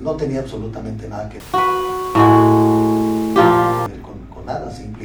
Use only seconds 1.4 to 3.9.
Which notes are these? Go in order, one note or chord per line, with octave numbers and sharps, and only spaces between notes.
F#4 B4
A2 G#3 F#4
A#2 F3 F4 G4